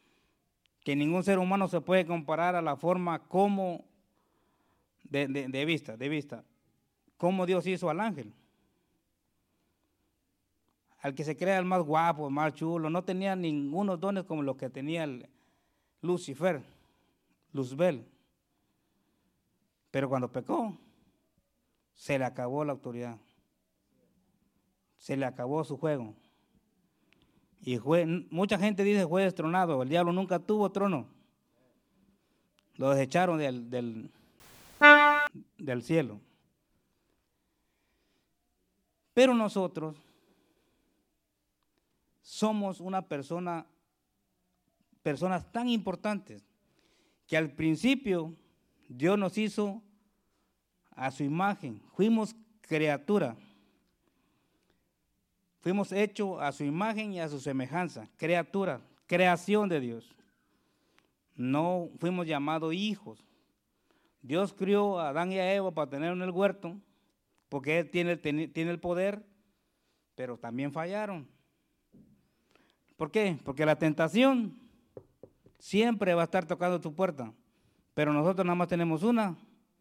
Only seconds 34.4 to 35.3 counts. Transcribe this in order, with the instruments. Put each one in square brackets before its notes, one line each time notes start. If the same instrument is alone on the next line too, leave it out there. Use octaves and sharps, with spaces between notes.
[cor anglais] D4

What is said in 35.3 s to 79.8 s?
del cielo. Pero nosotros somos una persona, personas tan importantes que al principio Dios nos hizo a su imagen. Fuimos criatura. Fuimos hechos a su imagen y a su semejanza, criatura, creación de Dios. No fuimos llamados hijos. Dios crió a Adán y a Eva para tener en el huerto, porque Él tiene, tiene el poder, pero también fallaron. ¿Por qué? Porque la tentación siempre va a estar tocando tu puerta, pero nosotros nada más tenemos una